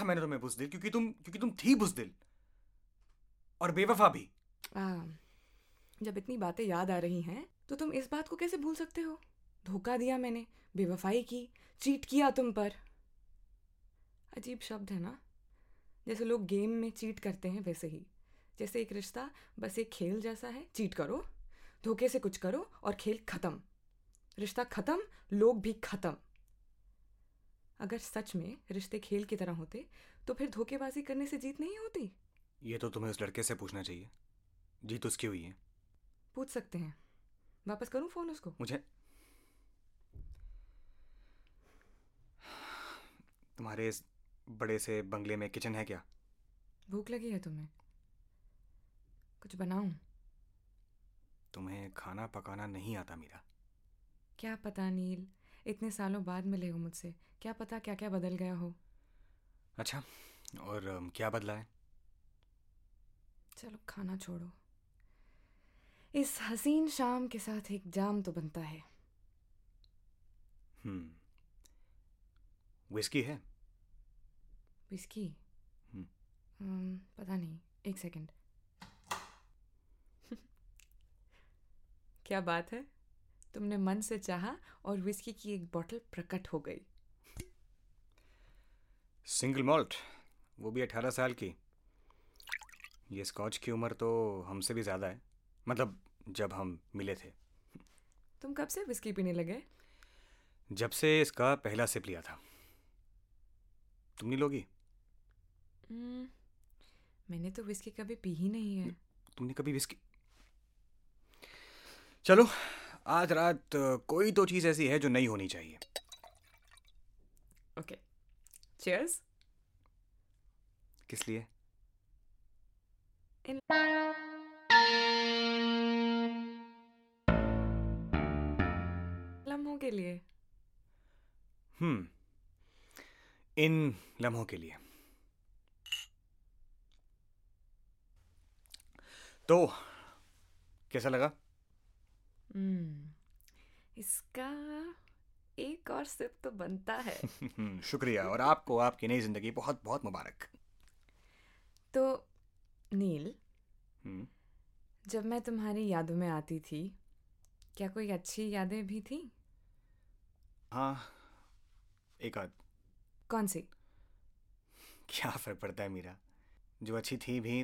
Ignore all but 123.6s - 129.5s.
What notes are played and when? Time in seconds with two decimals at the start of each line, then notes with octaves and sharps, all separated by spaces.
123.70 D#4
124.70 A#3 A#4 A#5 A6
127.28 A1
128.13 D2
128.59 F2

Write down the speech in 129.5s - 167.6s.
लम्हों के लिए। हम्म इन लम्हों के लिए। तो कैसा लगा? इसका एक और सिप तो बनता है। शुक्रिया और आपको आपकी नई ज़िंदगी बहुत बहुत मुबारक। तो नील हम्म, जब मैं तुम्हारी यादों में आती थी क्या कोई अच्छी यादें भी थी? हाँ एक आध। कौन सी? क्या फ़र्क पड़ता है मीरा? जो अच्छी थी भी